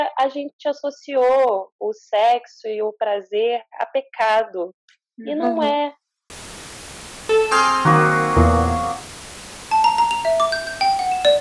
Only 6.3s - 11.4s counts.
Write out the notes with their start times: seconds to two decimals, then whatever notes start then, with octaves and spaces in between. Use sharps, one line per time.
7.29 A4
7.51 C4 G#4 D6 F6 G6
7.85 D#3 F#3 A#3 F#4
8.36 E2 A#2
9.71 A5
9.84 A#5
9.98 A#5
10.11 F7
10.25 E5
10.40 D6
10.52 G6
10.67 G6
10.81 G5
10.99 F#5
11.11 E7
11.25 D5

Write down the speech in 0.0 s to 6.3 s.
a gente associou o sexo e o prazer a pecado. Uhum. E não é.